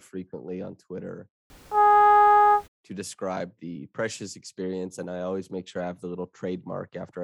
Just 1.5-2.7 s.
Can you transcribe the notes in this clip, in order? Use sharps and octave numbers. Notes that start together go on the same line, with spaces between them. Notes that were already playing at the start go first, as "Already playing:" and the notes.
G#4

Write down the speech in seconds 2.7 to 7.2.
to describe the precious experience and i always make sure i have the little trademark after